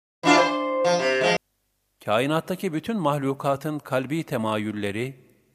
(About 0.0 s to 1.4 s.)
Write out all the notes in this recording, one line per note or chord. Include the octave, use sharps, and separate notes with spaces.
E3 D4 F4
C5
F3
C3
F3 G#3